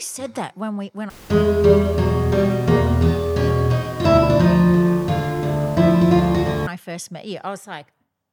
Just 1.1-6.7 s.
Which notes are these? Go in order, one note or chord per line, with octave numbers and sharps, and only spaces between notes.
E2 G#3
E2 G3
B2 F#3
B2 G3
E2 A#3
E2 B3
B2 C#4
B2 D#4
F4
D2 E4
D4
F3 D#4
D2
D3 F4
D2
F3 E4
E4
D2 F4
F#4
D3